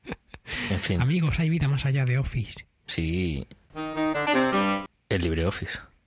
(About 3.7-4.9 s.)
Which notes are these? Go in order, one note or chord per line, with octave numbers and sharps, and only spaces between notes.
D#3 D#4
D#3 D#4
D3 D4
D4
C3 C4
G2 G3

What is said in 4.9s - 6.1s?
el LibreOffice,